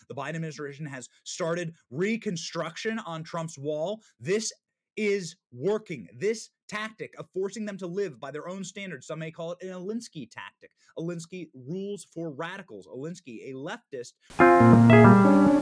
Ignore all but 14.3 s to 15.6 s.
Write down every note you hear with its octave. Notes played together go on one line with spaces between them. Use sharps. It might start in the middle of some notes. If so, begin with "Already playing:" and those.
C4 F4 G#5
A#2 A#3
G#4 E5
G3
C#4 D4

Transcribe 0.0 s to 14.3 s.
The Biden administration has started reconstruction on Trump's wall. This is working. This tactic of forcing them to live by their own standards. Some may call it an Alinsky tactic. Alinsky rules for radicals. Alinsky, a leftist